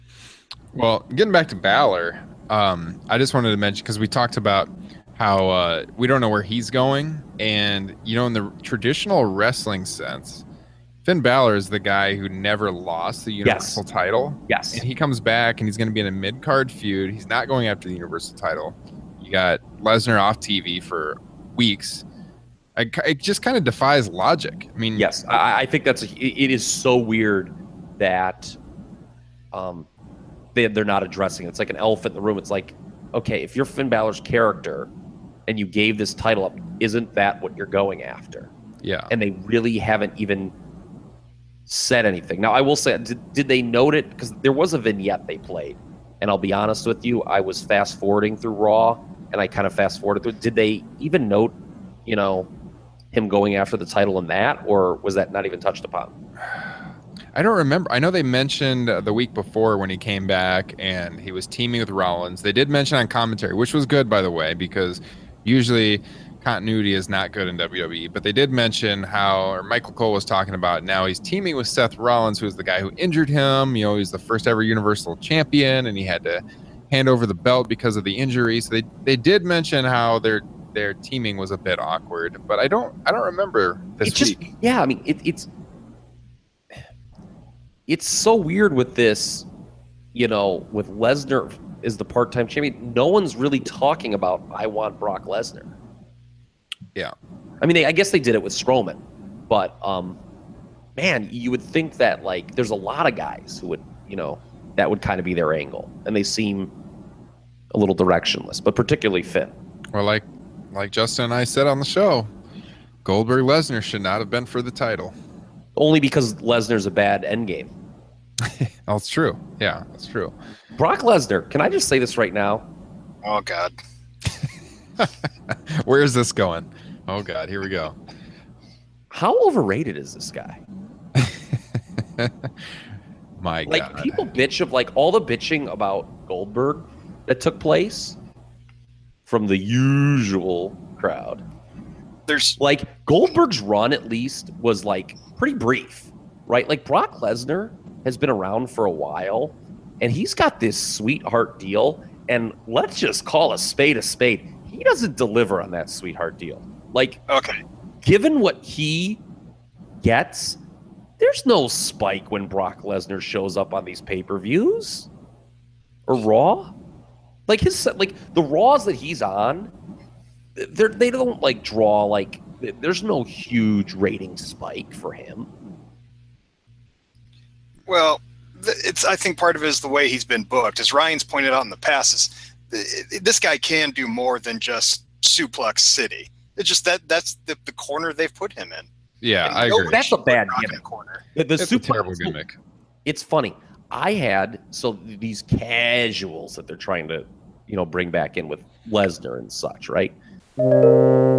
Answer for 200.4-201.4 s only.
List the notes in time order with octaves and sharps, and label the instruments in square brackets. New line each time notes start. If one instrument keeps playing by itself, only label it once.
[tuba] C3 [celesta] D#5
[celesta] D5
A#4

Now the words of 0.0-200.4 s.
Well, getting back to Balor, um, I just wanted to mention because we talked about how uh, we don't know where he's going, and you know, in the traditional wrestling sense, Finn Balor is the guy who never lost the Universal title. Yes. and he comes back and he's going to be in a mid card feud. He's not going after the Universal title. You got Lesnar off TV for weeks. I, it just kind of defies logic. I mean, Yes, I, I think that's a, it it is so weird that um they they're not addressing it. It's like an elephant in the room. It's like, okay, if you're Finn Balor's character and you gave this title up, isn't that what you're going after? yeah, And they really haven't even said anything. Now, I will say, did, did they note it? Because there was a vignette they played, and I'll be honest with you, I was fast forwarding through Raw, and I kind of fast forwarded through. Did they even note, you know, him going after the title in that, or was that not even touched upon? I don't remember. I know they mentioned uh, the week before when he came back and he was teaming with Rollins. They did mention on commentary, which was good, by the way, because usually continuity is not good in WWE. But they did mention how, or Michael Cole was talking about now he's teaming with Seth Rollins, who's the guy who injured him. You know, he's the first ever Universal Champion, and he had to hand over the belt because of the injury. So they they did mention how their their teaming was a bit awkward, but I don't I don't remember this it's just week. yeah. I mean, it, it's it's so weird with this. You know, with Lesnar is the part-time champion. No one's really talking about I want Brock Lesnar. Yeah. I mean, they, I guess they did it with Strowman, but um, man, you would think that like there's a lot of guys who would, you know, that would kind of be their angle, and they seem a little directionless, but particularly Finn. Well, like like Justin and I said on the show, Goldberg Lesnar should not have been for the title. Only because Lesnar's a bad endgame. That's true. Yeah, that's true. Brock Lesnar, can I just say this right now? Oh God. Where is this going? Oh God, here we go. How overrated is this guy? My Like God. people bitch of like all the bitching about Goldberg that took place from the usual crowd. There's Like Goldberg's run at least was like pretty brief, right? Like Brock Lesnar has been around for a while and he's got this sweetheart deal and let's just call a spade a spade. He doesn't deliver on that sweetheart deal. Like okay. given what he gets, there's no spike when Brock Lesnar shows up on these pay-per-views or Raw. Like his like the Raws that he's on, they're they don't like draw like there's no huge rating spike for him. Well, it's I think part of it is the way he's been booked. As Ryan's pointed out in the past, is this guy can do more than just suplex city. It's just that that's the, the corner they've put him in. yeah, And I no agree. That's a bad gimmick. corner. The, the It's a super- terrible gimmick. It's funny. I had so these casuals that they're trying to, you know, bring back in with Lesnar and such, right?